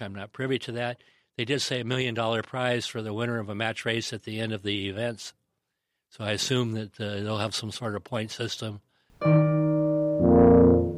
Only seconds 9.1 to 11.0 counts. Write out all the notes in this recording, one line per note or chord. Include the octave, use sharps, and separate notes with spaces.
D#3 D5
F2 A#2